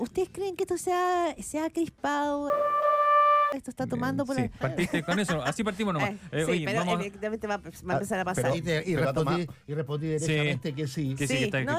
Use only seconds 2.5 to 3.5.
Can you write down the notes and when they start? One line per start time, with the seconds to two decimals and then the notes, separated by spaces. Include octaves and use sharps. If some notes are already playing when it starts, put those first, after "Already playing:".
Already playing: D5
2.83 D5